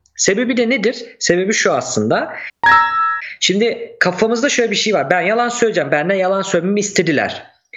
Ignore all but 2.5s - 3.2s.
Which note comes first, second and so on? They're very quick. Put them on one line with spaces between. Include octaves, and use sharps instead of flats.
A#5 G#6 A#6 E6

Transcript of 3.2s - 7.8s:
Şimdi kafamızda şöyle bir şey var. Ben yalan söyleyeceğim. Benden yalan söylememi istediler.